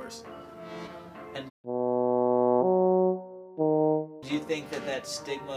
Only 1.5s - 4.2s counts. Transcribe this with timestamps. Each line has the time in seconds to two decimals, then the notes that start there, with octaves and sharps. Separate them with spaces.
1.67 B2
2.62 F#3
3.59 D#3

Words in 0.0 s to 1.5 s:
worst. And